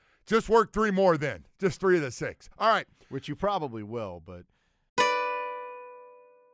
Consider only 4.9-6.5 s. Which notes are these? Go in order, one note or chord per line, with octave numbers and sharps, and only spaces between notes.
B4 D5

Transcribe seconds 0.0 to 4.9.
Just work three more then. Just three of the six. All right. Which you probably will, but